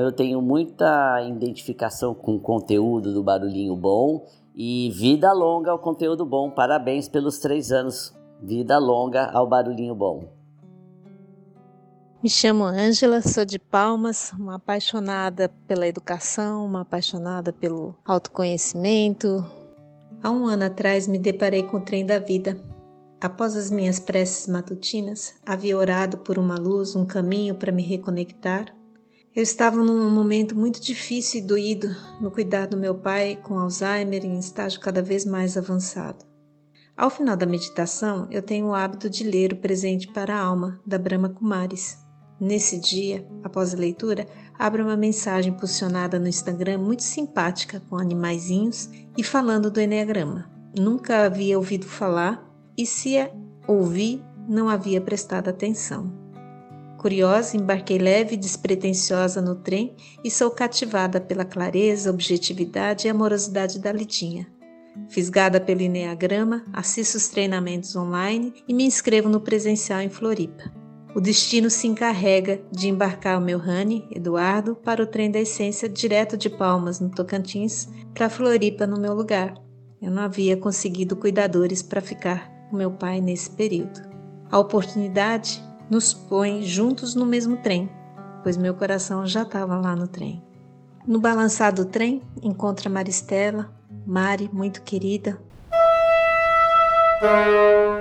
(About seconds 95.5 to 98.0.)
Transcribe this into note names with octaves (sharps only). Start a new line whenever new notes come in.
E5
G#3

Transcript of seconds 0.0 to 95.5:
eu tenho muita identificação com o conteúdo do Barulhinho Bom e vida longa ao conteúdo bom. Parabéns pelos três anos. Vida longa ao Barulhinho Bom. Me chamo Ângela, sou de Palmas, uma apaixonada pela educação, uma apaixonada pelo autoconhecimento. Há um ano atrás me deparei com o trem da vida. Após as minhas preces matutinas, havia orado por uma luz, um caminho para me reconectar. Eu estava num momento muito difícil e doído no cuidar do meu pai com Alzheimer em estágio cada vez mais avançado. Ao final da meditação, eu tenho o hábito de ler o Presente para a Alma, da Brahma Kumaris. Nesse dia, após a leitura, abro uma mensagem posicionada no Instagram muito simpática com animaizinhos e falando do Enneagrama. Nunca havia ouvido falar e se ouvi, não havia prestado atenção. Curiosa, embarquei leve e despretensiosa no trem e sou cativada pela clareza, objetividade e amorosidade da Lidinha. Fisgada pelo Enneagrama, assisto os treinamentos online e me inscrevo no presencial em Floripa o destino se encarrega de embarcar o meu Rani, Eduardo, para o trem da essência direto de Palmas, no Tocantins, para Floripa, no meu lugar. Eu não havia conseguido cuidadores para ficar com meu pai nesse período. A oportunidade nos põe juntos no mesmo trem, pois meu coração já estava lá no trem. No balançar do trem, encontra Maristela, Mari, muito querida,